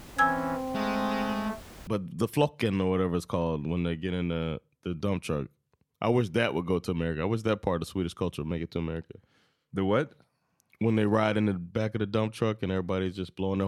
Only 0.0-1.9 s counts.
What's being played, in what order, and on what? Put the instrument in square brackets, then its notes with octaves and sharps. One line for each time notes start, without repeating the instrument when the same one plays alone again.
[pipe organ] E3 C#4 [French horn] C4 [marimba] G#5 E6 G#6
[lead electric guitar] G#3 [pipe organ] A3